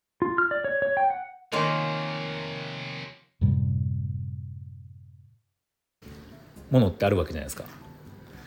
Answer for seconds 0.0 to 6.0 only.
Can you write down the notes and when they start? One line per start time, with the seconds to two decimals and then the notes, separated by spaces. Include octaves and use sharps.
0.22 F4
0.38 F6
0.51 D5
0.64 C#5
0.82 C#5
0.97 G5
1.10 F#5
1.52 C3 D#3 F3 A#3 F4 A#4 C#5 G#5
3.41 F#2 A2 C3 G3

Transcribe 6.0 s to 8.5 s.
ものってあるわけじゃないですか。